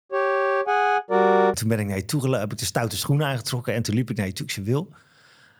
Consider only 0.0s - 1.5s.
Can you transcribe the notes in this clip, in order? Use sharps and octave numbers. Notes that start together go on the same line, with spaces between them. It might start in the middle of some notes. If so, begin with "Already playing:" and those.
G4 C#5
G#4 F#5 G#5
G3 F#4 A#4 D5